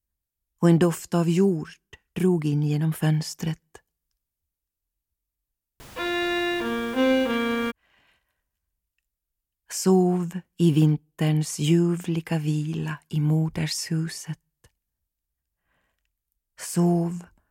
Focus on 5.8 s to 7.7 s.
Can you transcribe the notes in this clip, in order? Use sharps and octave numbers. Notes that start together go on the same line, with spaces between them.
F4
A#3
C4
A#3